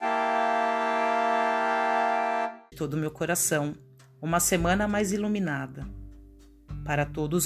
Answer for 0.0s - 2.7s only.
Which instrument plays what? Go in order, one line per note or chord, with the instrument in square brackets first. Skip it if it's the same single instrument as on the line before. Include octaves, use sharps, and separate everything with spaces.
[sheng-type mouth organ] A#3 E4 G4 F5 G5 A5